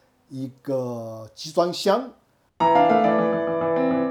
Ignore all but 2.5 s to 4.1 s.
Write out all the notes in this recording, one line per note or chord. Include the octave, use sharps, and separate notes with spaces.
E3 A#5
D4 F5
A3 F5
E3 D5
E3
E3
E3
E3
C4
E3